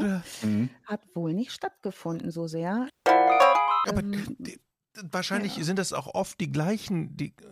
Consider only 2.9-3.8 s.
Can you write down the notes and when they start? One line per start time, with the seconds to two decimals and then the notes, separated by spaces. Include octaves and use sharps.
3.06 F3 E4 A#4 D5 F#5
3.27 F5 D#6 D7
3.40 C4 C#5 B5
3.55 G#4
3.68 C6 D#6 E6